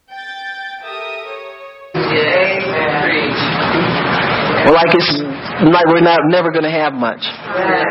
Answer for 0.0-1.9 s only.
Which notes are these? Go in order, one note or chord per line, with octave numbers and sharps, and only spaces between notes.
G5 G6 A6
G4 A4 A#4 E5 D#6
C#5